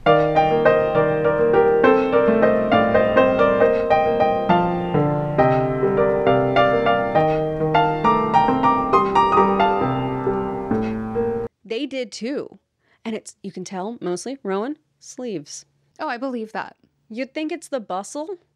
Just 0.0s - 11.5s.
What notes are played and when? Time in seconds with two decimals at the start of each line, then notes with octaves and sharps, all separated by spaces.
0.06 D#3 D5 F5
0.35 D#5 G5
0.51 A#3
0.65 C5 D#5
0.95 D#3 A#4 D5
1.24 A#4 D5
1.39 A#3
1.53 G4 A#4
1.83 C4 A4 C5
2.12 A#4 D5
2.28 A3
2.42 C5 D#5
2.72 A2 D5 F5
2.94 C5 D#5
3.16 C4 C5 D#5
3.38 A#4 D5
3.60 A#3 C5 D#5
3.90 D#5 G5
4.06 A#3
4.20 D#5 G5
4.49 F3 F5 A5
4.94 D3
5.38 C3 D#5 G5
5.83 G3
5.97 A#4 D5
6.26 C3 D5 F5
6.56 D5 F5
6.71 A#3
6.86 D5 F5
7.15 D#3 D#5 G5
7.60 D#3
7.74 F5 A5
8.04 A3 A#5 D6
8.34 G5 A#5
8.48 C4
8.63 A#5 D6
8.93 G3 C6 D#6
9.15 A#5 D6
9.32 D#6
9.37 G3 A#5 D6
9.60 F5 A5
9.81 C3
10.26 G3
10.71 A2
11.15 A#3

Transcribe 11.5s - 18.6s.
They did too. And it's, you can tell mostly, Rowan, sleeves. Oh, I believe that. You'd think it's the bustle,